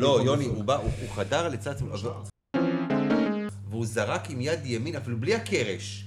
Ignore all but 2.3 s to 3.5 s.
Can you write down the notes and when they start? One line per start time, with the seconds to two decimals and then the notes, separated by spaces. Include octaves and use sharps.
2.54 E3 F3 C4 C#4
2.90 D3 G#3 C4 E5
3.10 A3 A#3 C#4 D#4 A#4
3.26 G#3